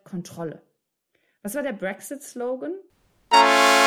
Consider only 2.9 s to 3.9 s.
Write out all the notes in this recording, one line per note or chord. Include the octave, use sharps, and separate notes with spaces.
A3 C#4 F4 A#5